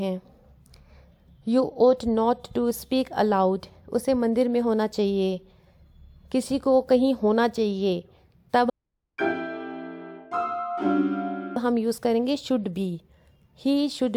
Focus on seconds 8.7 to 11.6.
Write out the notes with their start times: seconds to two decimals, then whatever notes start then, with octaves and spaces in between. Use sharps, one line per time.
9.18 F2 E4 G4 G6 D7
10.31 F5 C6 D#6 E6
10.77 G3 C#4 D4 F4 F#4